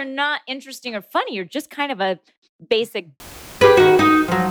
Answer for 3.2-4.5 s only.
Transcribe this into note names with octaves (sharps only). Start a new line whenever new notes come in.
G4 G#4 B4
D#3 F#4
D#4
F3 F#3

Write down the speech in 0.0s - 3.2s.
you're not interesting or funny. You're just kind of a basic